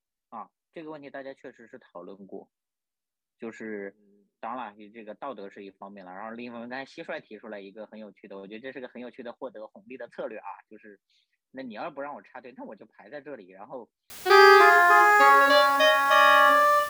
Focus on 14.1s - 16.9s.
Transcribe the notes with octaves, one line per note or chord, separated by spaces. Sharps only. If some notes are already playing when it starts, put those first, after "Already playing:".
F#4
G4 G#4
F4
G#4
C#4 C#5
C#5
C#4 D5
C#4 D#5
D5 D#5